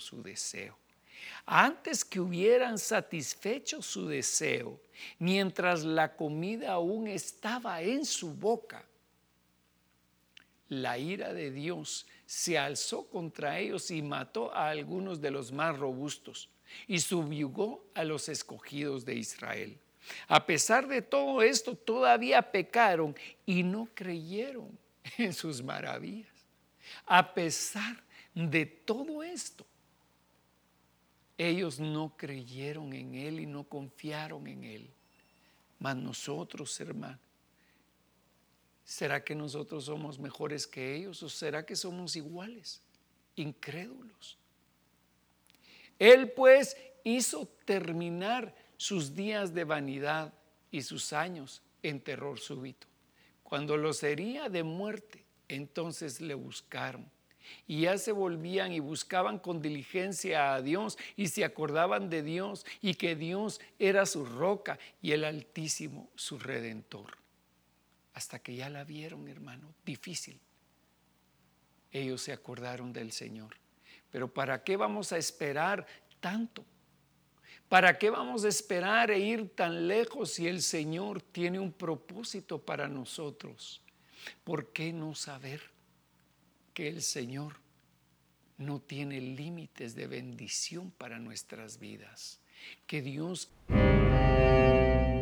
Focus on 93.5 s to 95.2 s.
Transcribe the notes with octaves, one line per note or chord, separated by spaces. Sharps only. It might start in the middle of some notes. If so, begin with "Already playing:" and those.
D#1 G#1 G#2 C#3 G3
C3 G4
B1 B3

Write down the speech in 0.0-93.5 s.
su deseo. Antes que hubieran satisfecho su deseo, mientras la comida aún estaba en su boca, la ira de Dios se alzó contra ellos y mató a algunos de los más robustos y subyugó a los escogidos de Israel. A pesar de todo esto, todavía pecaron y no creyeron en sus maravillas. A pesar de todo esto, ellos no creyeron en Él y no confiaron en Él. Mas nosotros, hermanos, ¿será que nosotros somos mejores que ellos o será que somos iguales, incrédulos? Él pues hizo terminar sus días de vanidad y sus años en terror súbito. Cuando los hería de muerte, entonces le buscaron. Y ya se volvían y buscaban con diligencia a Dios y se acordaban de Dios y que Dios era su roca y el Altísimo su redentor. Hasta que ya la vieron, hermano, difícil. Ellos se acordaron del Señor. Pero ¿para qué vamos a esperar tanto? ¿Para qué vamos a esperar e ir tan lejos si el Señor tiene un propósito para nosotros? ¿Por qué no saber que el Señor no tiene límites de bendición para nuestras vidas? Que Dios